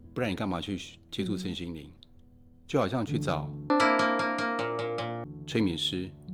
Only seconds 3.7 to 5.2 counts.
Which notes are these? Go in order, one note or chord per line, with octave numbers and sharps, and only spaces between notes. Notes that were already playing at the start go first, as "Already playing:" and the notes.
Already playing: C4 D4
A#3 E4
A#3
A#3
A#3
A#2
A#2
A#2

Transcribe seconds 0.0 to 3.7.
不然你干嘛去接触身心灵？就好像去找